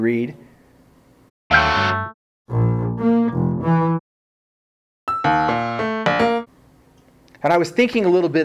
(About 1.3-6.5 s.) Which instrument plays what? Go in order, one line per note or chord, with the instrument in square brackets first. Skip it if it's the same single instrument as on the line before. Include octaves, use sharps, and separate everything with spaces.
[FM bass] D#2 [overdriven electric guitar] D3 F#3 [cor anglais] A3 [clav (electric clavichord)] E5 F5 G5
[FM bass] G2
[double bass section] A#1
A#3
F1
E3
[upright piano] E6
D#2
A#2
A3
A#1
A#3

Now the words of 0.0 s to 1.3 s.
read.